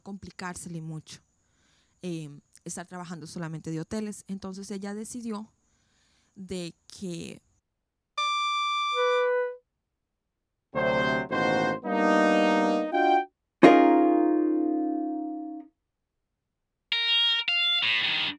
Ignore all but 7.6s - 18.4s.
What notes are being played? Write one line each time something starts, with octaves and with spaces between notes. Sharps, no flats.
D6
B4
D2 C3 F#3 C5
A1 B2 D#3 A#3 F#4 C5
G3 A#3 B3 D4 D#4
D4 F4 F#4 D#5 G5
C#4 D#4 F4 G#4 A#4
A#4
F5
A2
G2 D#3